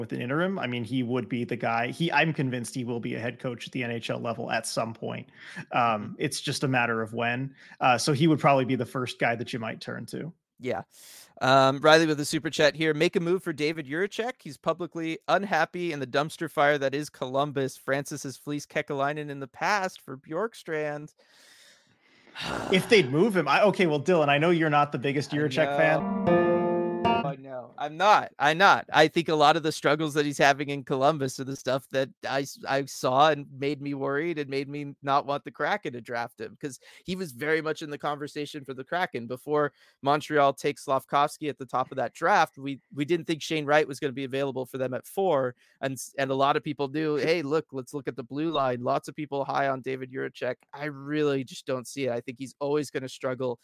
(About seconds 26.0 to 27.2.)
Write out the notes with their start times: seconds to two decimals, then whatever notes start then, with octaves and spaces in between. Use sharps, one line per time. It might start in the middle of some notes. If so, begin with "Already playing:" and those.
Already playing: G3 A3 A#3
26.27 F3
27.05 A#3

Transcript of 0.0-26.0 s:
with an interim, I mean, he would be the guy. He, I'm convinced he will be a head coach at the NHL level at some point. Um, mm-hmm. it's just a matter of when. Uh, so he would probably be the first guy that you might turn to. Yeah. Um, Riley with a super chat here. Make a move for David Jiricek. He's publicly unhappy in the dumpster fire that is Columbus. Francis has fleeced Kekalainen in the past for Bjorkstrand if they'd move him, I okay. Well, Dylan, I know you're not the biggest Jiricek fan.